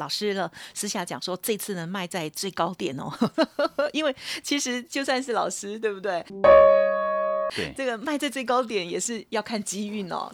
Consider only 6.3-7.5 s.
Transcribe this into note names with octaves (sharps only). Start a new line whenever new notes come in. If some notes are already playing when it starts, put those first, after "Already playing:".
Already playing: G3
C#5 D#5